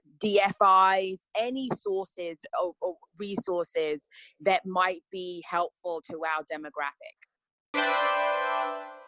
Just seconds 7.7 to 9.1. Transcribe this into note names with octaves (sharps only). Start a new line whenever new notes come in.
D4 B4 C5 D5 E5 G5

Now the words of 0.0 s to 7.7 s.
dfis any sources or, or, resources that might be helpful to our demographic